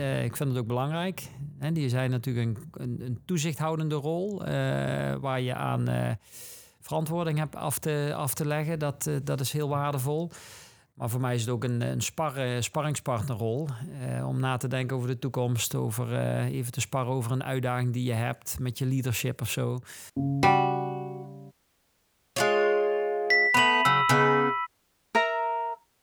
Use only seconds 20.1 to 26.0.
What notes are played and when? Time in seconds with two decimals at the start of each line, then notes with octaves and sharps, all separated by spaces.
20.16 C#3
20.43 G3 F#4
22.36 G#3 F4 C#5
23.30 B6
23.54 A3 B3 B5 D#7 F#7
23.85 C#3 F#3 E6
24.09 C#3 B3 D#4
25.15 A#4 E5 A#5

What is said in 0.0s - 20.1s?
Ik vind het ook belangrijk. En die zijn natuurlijk een, een, een toezichthoudende rol, waar je aan verantwoording hebt af te, af te leggen. Dat, dat is heel waardevol. Maar voor mij is het ook een, een spar, sparringspartnerrol. eh, om na te denken over de toekomst. Over eh, even te sparren over een uitdaging die je hebt met je leadership of zo.